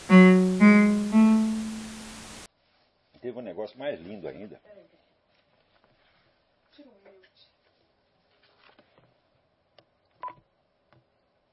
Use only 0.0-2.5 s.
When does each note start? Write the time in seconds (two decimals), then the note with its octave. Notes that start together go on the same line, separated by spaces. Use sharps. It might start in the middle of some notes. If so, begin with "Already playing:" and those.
0.10 F#3
0.60 G#3
1.12 A3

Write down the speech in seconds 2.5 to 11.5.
teve um negócio mais lindo ainda.